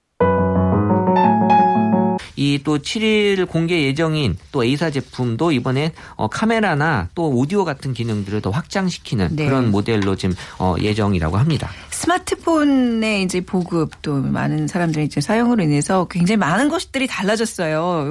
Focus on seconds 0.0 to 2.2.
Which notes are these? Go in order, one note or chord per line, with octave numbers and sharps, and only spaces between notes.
F#2 B4
F#2
F#2
G#2
F#3
F#3
A5
A2 G#5
F#3
G#5
F#3
A2
F#3